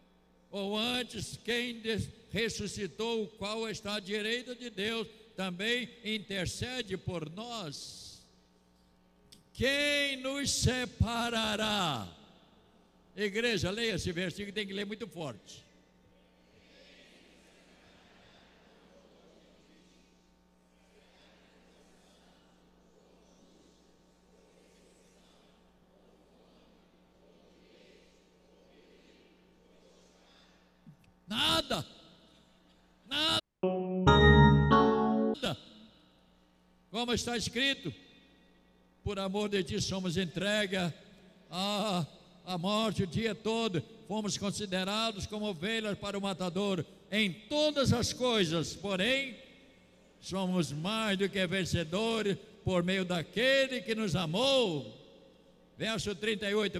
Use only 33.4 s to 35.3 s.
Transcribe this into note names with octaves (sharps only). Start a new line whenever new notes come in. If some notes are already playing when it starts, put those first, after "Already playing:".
F#3
D2 C#3 G#3 G#4 A#4 A#6
A3 C#4 F#4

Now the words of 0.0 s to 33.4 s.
ou antes, quem ressuscitou, o qual está à direita de Deus, também intercede por nós. Quem nos separará? Igreja, leia esse versículo, tem que ler muito forte. Nada.